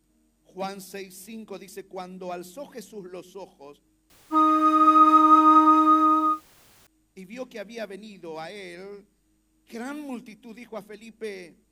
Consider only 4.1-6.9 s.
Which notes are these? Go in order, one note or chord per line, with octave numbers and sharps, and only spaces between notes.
D#4 D#6